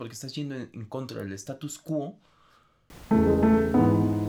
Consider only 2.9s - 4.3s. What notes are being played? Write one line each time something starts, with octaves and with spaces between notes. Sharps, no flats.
E2 C#3 E3 A3
G#3
A3
G#2 E3 B3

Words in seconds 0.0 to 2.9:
Porque estás yendo en contra del status quo